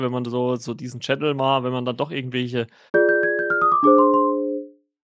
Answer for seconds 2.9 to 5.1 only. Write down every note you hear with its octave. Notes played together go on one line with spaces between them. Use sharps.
F4 G#4 D5 G6
G6
G#6
G6
F6
D#6
D6
D4 G#4 C5 D6
C6
C6